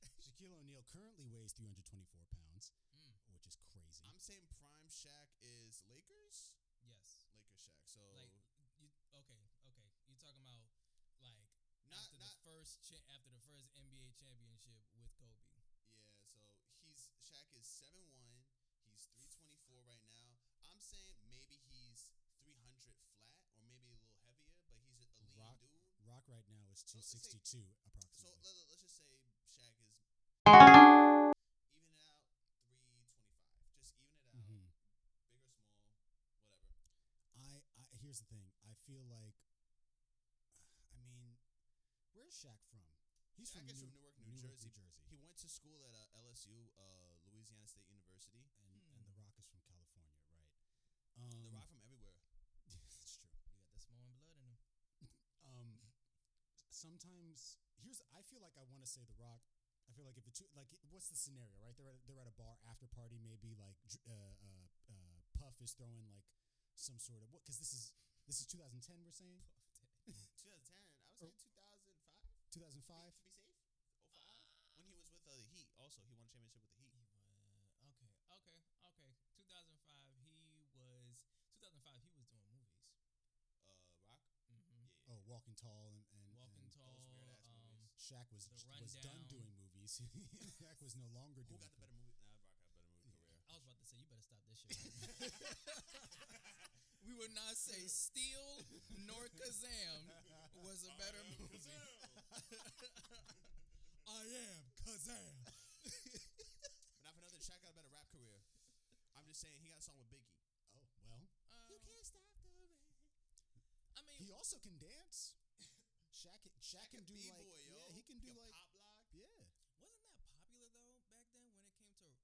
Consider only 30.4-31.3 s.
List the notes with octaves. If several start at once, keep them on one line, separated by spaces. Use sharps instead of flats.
G#3
F#4
C#4
G#4
D4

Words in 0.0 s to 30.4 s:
Shaquille O'Neal currently weighs 324 pounds, Mm. which is crazy. I'm saying prime Shaq is Lakers. Yes, Lakers Shaq. So like you. Okay, okay. You talking about like not after not the first cha- after the first NBA championship with Kobe. yeah. So he's Shaq is seven one. He's three twenty four right now. I'm saying maybe he's three hundred flat or maybe a little heavier, but he's a lean Rock, dude. Rock right now is So let's say- 262 So let, us just say Shaq is